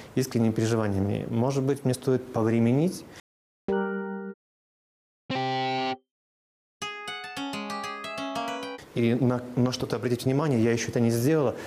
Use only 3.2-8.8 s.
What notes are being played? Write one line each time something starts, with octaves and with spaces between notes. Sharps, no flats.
G3 G4 A#4 F#6
C4 G4
G#4
F#5
A5
C#4
G#3
G4
G#4
E5
C#4
A#3
B4
G5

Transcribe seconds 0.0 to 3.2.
искренними переживаниями. Может быть, мне стоит повременить